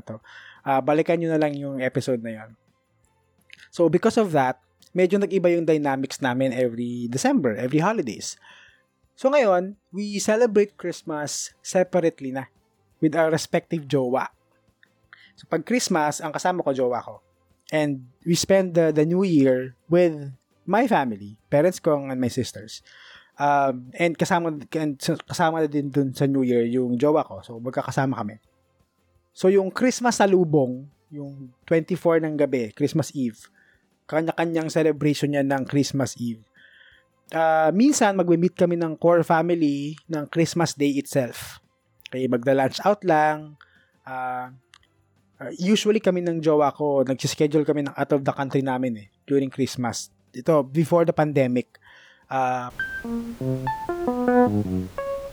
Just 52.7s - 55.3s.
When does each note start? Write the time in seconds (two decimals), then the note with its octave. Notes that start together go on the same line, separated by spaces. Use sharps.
52.79 G6
53.04 A#3
53.41 C3
53.67 A5
53.89 F4
54.07 B3
54.28 B3
54.47 G#2
54.65 F#2
54.98 C#5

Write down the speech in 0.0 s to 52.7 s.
to. Uh, balikan nyo na lang yung episode na yan. So, because of that, medyo nag-iba yung dynamics namin every December, every holidays. So ngayon, we celebrate Christmas separately na with our respective jowa. So pag Christmas, ang kasama ko jowa ko. And we spend the, the New Year with my family, parents ko and my sisters. Um, and kasama, and kasama din dun sa New Year yung jowa ko. So magkakasama kami. So yung Christmas sa lubong, yung 24 ng gabi, Christmas Eve, kanya-kanyang celebration niya ng Christmas Eve uh, minsan magme-meet kami ng core family ng Christmas Day itself. Okay, magda-lunch out lang. Uh, usually kami ng jowa ko, nag-schedule kami ng out of the country namin eh, during Christmas. Ito, before the pandemic, uh,